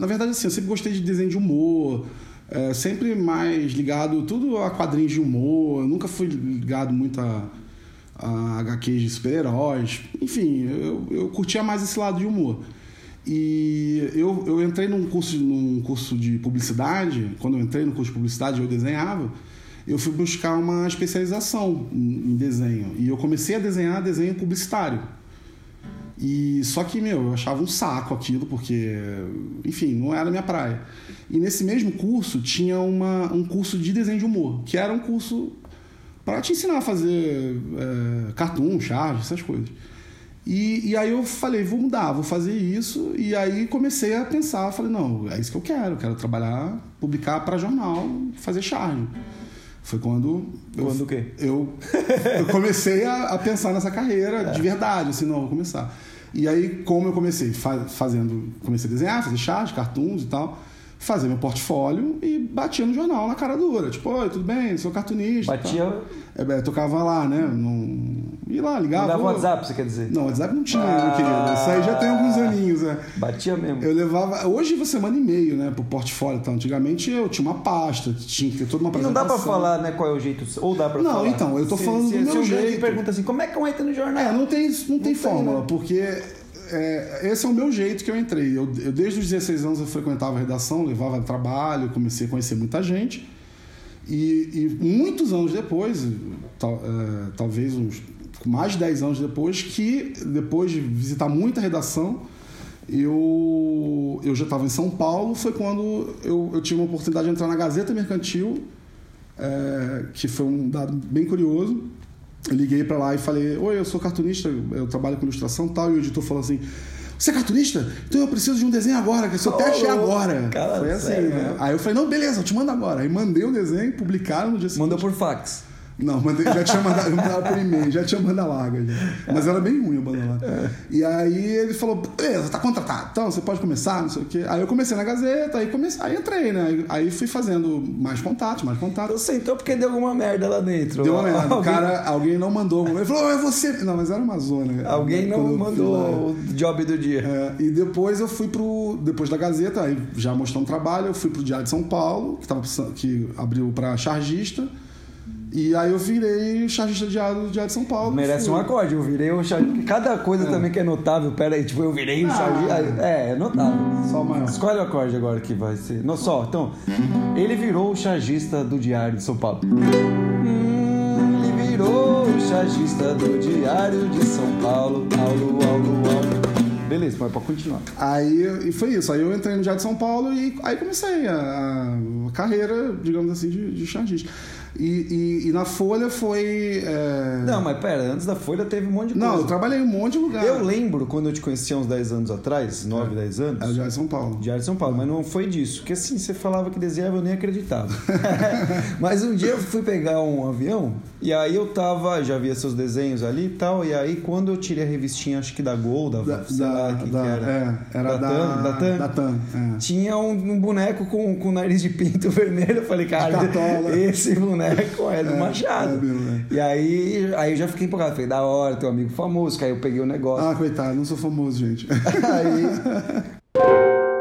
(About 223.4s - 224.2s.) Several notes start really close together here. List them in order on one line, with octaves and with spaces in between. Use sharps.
C5 F#5 A#4 G4